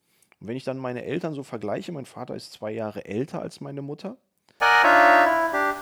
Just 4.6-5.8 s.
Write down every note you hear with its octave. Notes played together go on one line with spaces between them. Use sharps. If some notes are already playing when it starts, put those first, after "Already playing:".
A#4 D5 D#5 F#5 G#5
D4 D#4 F4 C#5 E5
E4
D4 G4